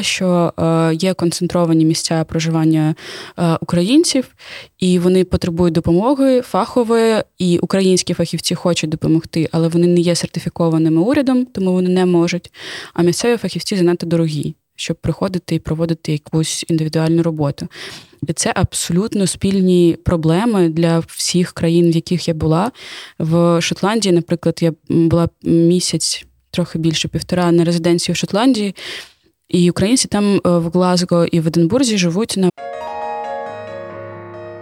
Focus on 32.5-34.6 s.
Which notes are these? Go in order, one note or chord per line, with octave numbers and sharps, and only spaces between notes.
A#3 C#5 F5
D#5
A#3 A#5
D#5 G#5
A#3 D#5 G#5
A#3 C#5 F5
G#2 D#5
F3 C#5
G#2 C#5
F3
A#3 D#5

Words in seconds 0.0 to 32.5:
що е, є концентровані місця проживання е, українців, і вони потребують допомоги фахової, і українські фахівці хочуть допомогти, але вони не є сертифікованими урядом, тому вони не можуть. А місцеві фахівці занадто дорогі, щоб приходити і проводити якусь індивідуальну роботу. І це абсолютно спільні проблеми для всіх країн, в яких я була. В Шотландії, наприклад, я була місяць трохи більше півтора на резиденції в Шотландії. І українці там е, в Глазго і в Единбурзі живуть на